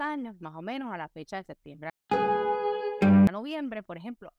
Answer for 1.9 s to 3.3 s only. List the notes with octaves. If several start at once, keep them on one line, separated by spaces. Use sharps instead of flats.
G#4 B4 G#5
G2 G3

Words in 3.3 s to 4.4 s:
a noviembre, por ejemplo,